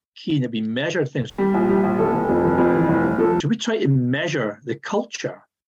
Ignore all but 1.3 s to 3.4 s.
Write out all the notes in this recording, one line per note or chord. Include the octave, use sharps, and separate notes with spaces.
G3
A#1
G3
A#1
F1 A4
F1
F2
F1
F2
E3
F1
F1
F3 A4